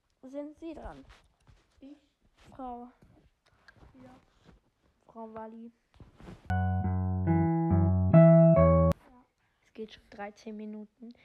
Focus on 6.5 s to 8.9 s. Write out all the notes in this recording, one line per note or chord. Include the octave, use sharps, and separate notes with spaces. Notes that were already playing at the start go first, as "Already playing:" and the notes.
Already playing: F#2 F#5
F#2
E3
F#2
E3 E5
E2 C#5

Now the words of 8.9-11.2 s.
Es geht schon 13 Minuten.